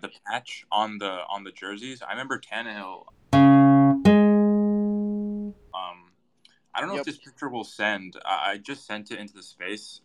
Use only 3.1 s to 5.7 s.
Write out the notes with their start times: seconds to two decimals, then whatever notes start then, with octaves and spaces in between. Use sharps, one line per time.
3.33 C#3
4.05 G#3